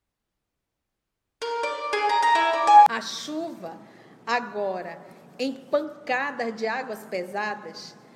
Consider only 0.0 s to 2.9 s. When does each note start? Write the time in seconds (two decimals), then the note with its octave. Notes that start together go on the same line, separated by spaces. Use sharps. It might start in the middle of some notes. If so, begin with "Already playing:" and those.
1.42 A#4
1.63 D5
1.93 G#4
2.09 A#5
2.23 A#5
2.35 E4
2.53 D5
2.67 G#5